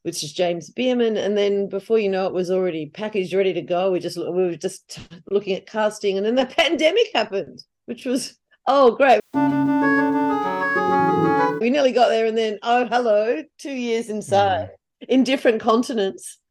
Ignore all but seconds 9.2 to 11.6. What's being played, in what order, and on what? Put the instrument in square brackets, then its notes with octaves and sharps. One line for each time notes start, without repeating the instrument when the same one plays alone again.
[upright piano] C#3 [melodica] D4
[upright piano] C#3 [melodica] D4
[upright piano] C#3 [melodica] D4
[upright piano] D3 [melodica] C#5
[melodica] D4
D4
G#4
F#3
C#5
[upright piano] F#3 [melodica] G#4
[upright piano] F#3 [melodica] C#4
[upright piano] E3
[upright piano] D3 [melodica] G#4
[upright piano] E3
[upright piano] D3 [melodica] C#4
[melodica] B4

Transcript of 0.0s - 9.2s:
which is James Bierman. And then before you know it, was already packaged, ready to go. We just we were just looking at casting, and then the pandemic happened, which was oh great.